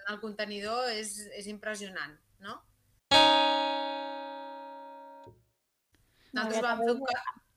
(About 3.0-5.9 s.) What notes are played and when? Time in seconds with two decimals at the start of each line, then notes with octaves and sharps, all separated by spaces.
3.12 C#4 D#4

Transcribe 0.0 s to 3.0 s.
el contenidor és, és impressionant, no?